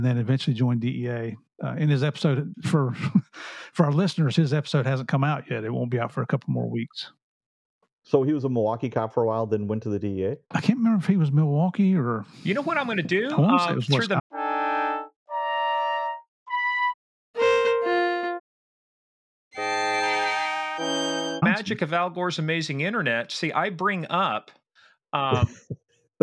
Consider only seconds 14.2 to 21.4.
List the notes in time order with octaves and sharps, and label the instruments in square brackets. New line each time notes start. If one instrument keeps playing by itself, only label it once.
[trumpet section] D4 D#4 A4 G5 G#5
D5 E5 A#5
B5
[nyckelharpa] A#4 C5
F4
[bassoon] G#2 [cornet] D#5 [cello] G5 [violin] A5 C7
[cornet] D#4
[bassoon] E3 [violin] C#4 G6 [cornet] D#4